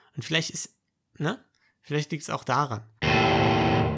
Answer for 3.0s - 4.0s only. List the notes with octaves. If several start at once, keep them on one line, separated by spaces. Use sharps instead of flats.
D#2 A2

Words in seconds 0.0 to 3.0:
Und vielleicht ist, ne? Vielleicht liegt es auch daran,